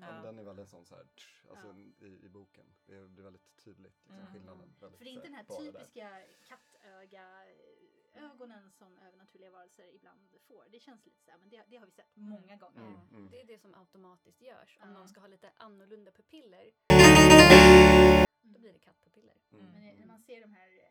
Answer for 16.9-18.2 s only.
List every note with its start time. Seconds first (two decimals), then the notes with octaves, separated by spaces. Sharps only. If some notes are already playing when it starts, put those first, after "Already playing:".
Already playing: D2 D3 F#3
16.99 F4
17.03 D#4
17.15 D#4
17.30 D#4
17.38 F4
17.50 D2 D3 F#3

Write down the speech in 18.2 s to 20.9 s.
Mm. då blir det kattpupiller. Mm. Men när mm. man ser de här